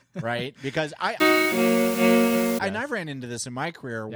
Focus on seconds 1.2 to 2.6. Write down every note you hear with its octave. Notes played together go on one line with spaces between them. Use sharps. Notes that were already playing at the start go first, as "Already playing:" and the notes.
Already playing: D#4 F#4
F#3 A#3
F#3 A#3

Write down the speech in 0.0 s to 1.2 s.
right? Because I yes.